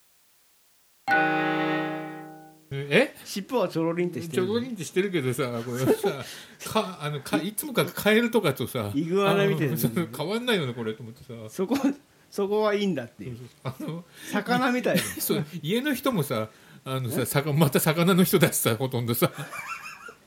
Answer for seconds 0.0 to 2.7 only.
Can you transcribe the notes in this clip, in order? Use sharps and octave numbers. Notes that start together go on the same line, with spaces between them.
D#3 F#3 G#3 G5 F#6